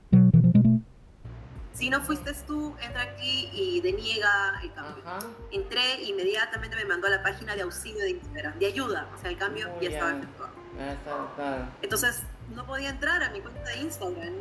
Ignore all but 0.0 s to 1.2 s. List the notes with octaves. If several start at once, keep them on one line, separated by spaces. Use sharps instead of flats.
B2 F#3
B2 E3
F3
B2 G#3
A3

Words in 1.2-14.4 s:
Si no fuiste tú, entra aquí y deniega el cambio. Entré inmediatamente me mandó a la página de auxilio de Instagram, de ayuda. O sea, el cambio ya estaba efectuado. Entonces, no podía entrar a mi cuenta de Instagram.